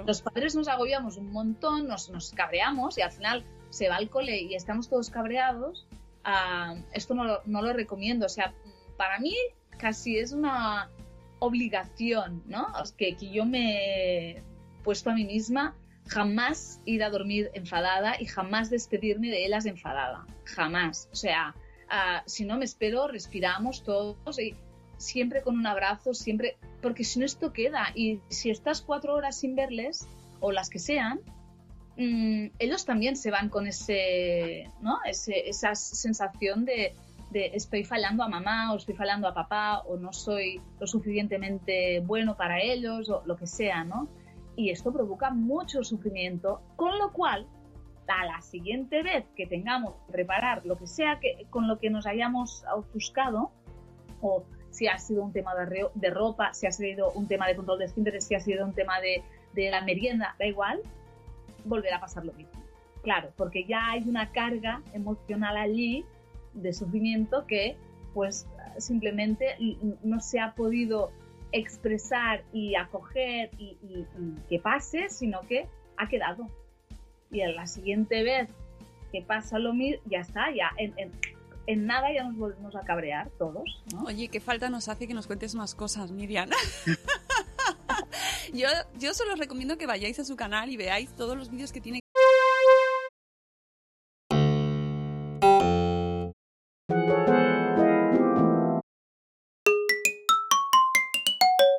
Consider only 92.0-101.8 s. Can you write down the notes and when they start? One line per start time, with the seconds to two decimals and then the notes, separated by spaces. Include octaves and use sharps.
92.15 C5
94.31 D2
95.42 G3
95.60 F2
96.89 E3 F3 G#4 F#5
97.08 G#4 A4 C#5
97.26 G#3 B3 G#4 A4 C5 F#5
97.76 G#3 E4 A#4 D#5 F5
98.12 B3 C4 F4 G4
98.36 E3 A3 A#3 C4
99.66 G#4
99.89 B6
100.05 D#7
100.29 E6
100.51 C#6
100.73 C6
100.95 C7
101.14 F7
101.27 F#7
101.41 F#5
101.59 C#5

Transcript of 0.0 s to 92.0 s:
Los padres nos agobiamos un montón, nos, nos cabreamos y al final se va al cole y estamos todos cabreados. Ah, esto no, lo- no lo recomiendo. O sea, para mí casi es una obligación, ¿no? Es que, que yo me he puesto a mí misma jamás ir a dormir enfadada y jamás despedirme de ellas enfadada. Jamás. O sea, ah, si no me espero, respiramos todos y siempre con un abrazo, siempre, porque si no esto queda y si estás cuatro horas sin verles o las que sean, mm, ellos también se van con ese, ¿no? Ese, esa sensación de, de estoy fallando a mamá o estoy fallando a papá o no soy lo suficientemente bueno para ellos o lo que sea, ¿no? Y esto provoca mucho sufrimiento, con lo cual a la siguiente vez que tengamos que preparar lo que sea que, con lo que nos hayamos ofuscado, o si ha sido un tema de, reo- de ropa, si ha sido un tema de control de esfínteres, si ha sido un tema de, de la merienda, da igual, volverá a pasar lo mismo. Claro, porque ya hay una carga emocional allí de sufrimiento que pues simplemente no se ha podido expresar y acoger y, y- y que pase, sino que ha quedado. Y a la siguiente vez que pasa lo mismo, ya está, ya en- en- en nada ya nos volvemos a cabrear todos, ¿no? Oye, qué falta nos hace que nos cuentes más cosas, Miriam. yo, yo solo recomiendo que vayáis a su canal y veáis todos los vídeos que tiene,